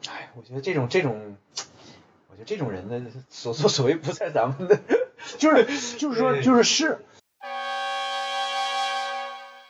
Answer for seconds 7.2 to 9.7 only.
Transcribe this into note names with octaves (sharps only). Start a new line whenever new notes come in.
B3 C#5 G5